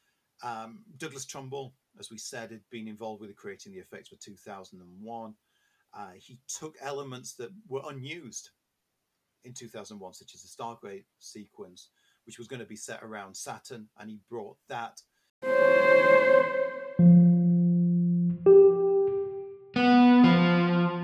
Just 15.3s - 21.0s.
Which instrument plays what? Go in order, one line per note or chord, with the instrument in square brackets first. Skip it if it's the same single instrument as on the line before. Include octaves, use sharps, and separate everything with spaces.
[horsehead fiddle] C5 C#5
[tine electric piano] F3
G4
[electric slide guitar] B3
F3